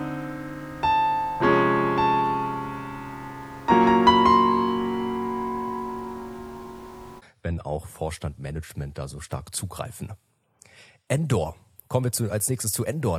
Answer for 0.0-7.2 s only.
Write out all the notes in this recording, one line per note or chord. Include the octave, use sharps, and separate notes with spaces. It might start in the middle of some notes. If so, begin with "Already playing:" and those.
Already playing: D3 C4 D#4
A5
C3 F3 G#3 C#4
A5
A#2 F#3 A#3 C#4 A#5
A#5
B5
C6